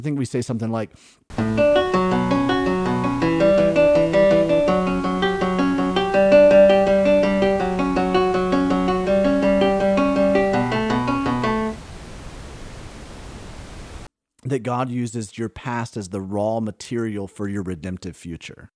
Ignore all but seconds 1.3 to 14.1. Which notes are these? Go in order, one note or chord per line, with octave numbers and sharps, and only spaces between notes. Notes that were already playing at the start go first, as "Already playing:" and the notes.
A2
D4
F#4
F#3
B2
C#4
F#4
F#3
B2
C#4
E3
G3
E3
D4
E3
G3
E3
D4
F#3
C#4
F#3
G4
F#3
C#4
F#3
G4
G3
D4
G3
G4
G3
D4
G3
G4
F#3
C#4
F#3
F#4
F#3
C#4
F#3
F#4
G3
C#4
G3
G4
G3
C#4
G3
G4
B2
A3
B2
C#4
B2
A3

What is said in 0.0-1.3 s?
I think we say something like